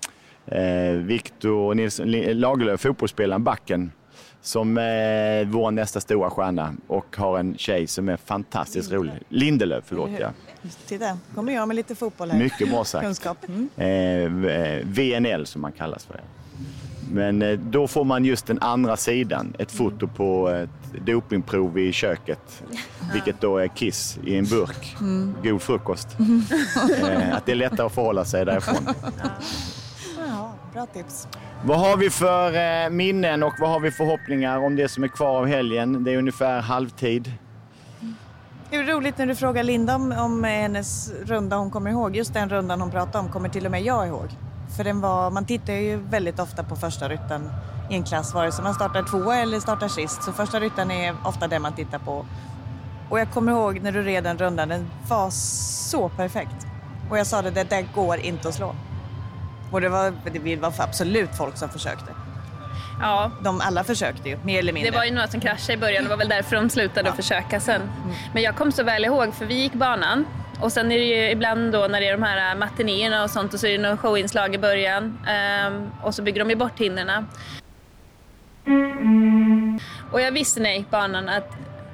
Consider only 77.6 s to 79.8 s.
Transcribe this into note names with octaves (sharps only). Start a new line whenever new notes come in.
C#4
A3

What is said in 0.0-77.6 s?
eh, Victor Nilsson Lagerlöf, fotbollsspelaren, backen, som eh, vår nästa stora stjärna och har en tjej som är fantastiskt rolig. Lindelöf, förlåt ja. Titta, kommer jag med lite fotboll här. Mycket bra sagt. Kunskap. Mm. Eh, eh, VNL som man kallas för. Men eh, då får man just den andra sidan, ett foto på ett dopingprov i köket. Vilket då är kiss i en burk. Mm. God frukost. Eh, att det är lättare att förhålla sig därifrån. Ja, bra tips. Vad har vi för eh, minnen och vad har vi förhoppningar om det som är kvar av helgen? Det är ungefär halvtid. Det är roligt när du frågar Linda om, om hennes runda hon kommer ihåg. Just den rundan hon pratade om kommer till och med jag ihåg. För den var, man tittar ju väldigt ofta på första rytten i en klass, vare sig man startar tvåa eller startar sist. Så första rytten är ofta den man tittar på. Och jag kommer ihåg när du red den rundan, den var så perfekt. Och jag sa det, det där går inte att slå. Och det var, det var absolut folk som försökte. Ja. De alla försökte ju, mer eller mindre. Det var ju några som kraschade i början, det var väl därför de slutade att försöka sen. Men jag kom så väl ihåg, för vi gick banan och sen är det ju ibland då när det är de här äh, matinéerna och sånt och så är det några showinslag i början ehm, och så bygger de ju bort hindren.